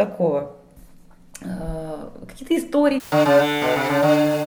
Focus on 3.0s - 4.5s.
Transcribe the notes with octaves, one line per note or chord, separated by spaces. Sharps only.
D3
C#3
D3
B2
C3
C#3
D3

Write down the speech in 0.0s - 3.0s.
такого. А, какие-то истории